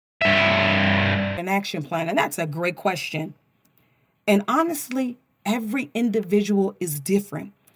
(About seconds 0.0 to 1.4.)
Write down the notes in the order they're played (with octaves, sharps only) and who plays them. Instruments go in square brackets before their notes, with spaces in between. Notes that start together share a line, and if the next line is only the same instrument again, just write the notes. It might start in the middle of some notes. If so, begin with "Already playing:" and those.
[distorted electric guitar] G2 E5